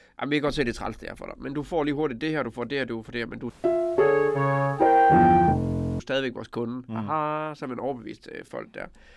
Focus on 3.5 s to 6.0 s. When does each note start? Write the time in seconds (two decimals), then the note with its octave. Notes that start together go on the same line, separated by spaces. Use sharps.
3.64 F4 E5
3.98 D3 G#4 A4 C#5
4.35 C#3 C#5
4.79 E4 A#4 C5 G5
5.10 G1 E2 F3
5.48 F1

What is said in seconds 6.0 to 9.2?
stadigvæk vores kunde. Mm. Aha, så er man overbevist øh, folk der.